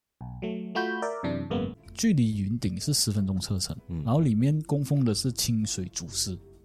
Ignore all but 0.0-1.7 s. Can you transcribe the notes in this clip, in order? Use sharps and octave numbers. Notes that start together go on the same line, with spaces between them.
B1
F#3 A3
A3 F4 F#4 B5 G6
A#4 D5 E5
F#2 C3 E3 D4
G#1 F#2 C#3 G#3 A#3 B3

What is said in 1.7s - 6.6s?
距离云顶是十分钟车程，然后里面供奉的是清水祖师，